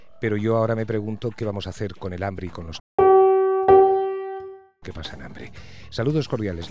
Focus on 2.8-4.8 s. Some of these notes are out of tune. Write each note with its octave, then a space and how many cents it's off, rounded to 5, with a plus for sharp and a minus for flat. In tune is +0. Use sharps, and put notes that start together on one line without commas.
G4 -45
G4 -30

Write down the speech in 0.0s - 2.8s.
pero yo ahora me pregunto qué vamos a hacer con el hambre y con los